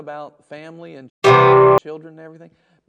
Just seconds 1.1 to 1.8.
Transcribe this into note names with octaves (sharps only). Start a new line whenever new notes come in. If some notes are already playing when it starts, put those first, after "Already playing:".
C3 E3 G3 B3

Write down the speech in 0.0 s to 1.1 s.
about family and